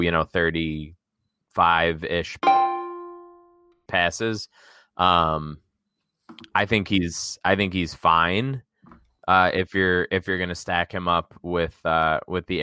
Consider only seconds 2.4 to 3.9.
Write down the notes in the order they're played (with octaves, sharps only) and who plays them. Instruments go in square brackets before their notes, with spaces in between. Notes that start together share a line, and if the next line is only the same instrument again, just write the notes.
[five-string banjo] F4 G5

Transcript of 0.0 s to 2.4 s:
you know 35 ish